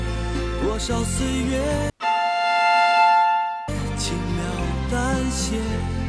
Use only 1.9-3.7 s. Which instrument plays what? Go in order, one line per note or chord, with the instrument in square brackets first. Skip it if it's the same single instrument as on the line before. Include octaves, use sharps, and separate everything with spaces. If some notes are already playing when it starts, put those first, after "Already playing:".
[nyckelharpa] F5 A5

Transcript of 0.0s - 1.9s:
多少岁月